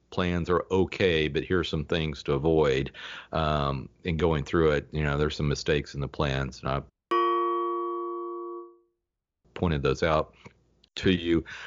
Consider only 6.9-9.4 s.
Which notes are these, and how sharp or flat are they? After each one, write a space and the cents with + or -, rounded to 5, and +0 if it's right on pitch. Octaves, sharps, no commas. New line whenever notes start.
F4 +0 A#4 -15 C#6 +35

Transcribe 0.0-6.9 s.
plans are okay, but here's some things to avoid. Um, in going through it, you know, there's some mistakes in the plans, and I